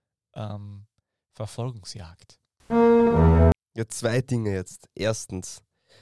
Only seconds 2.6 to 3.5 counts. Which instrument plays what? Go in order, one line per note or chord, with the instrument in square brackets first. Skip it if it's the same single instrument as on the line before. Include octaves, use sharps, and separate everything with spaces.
[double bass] A#3
E2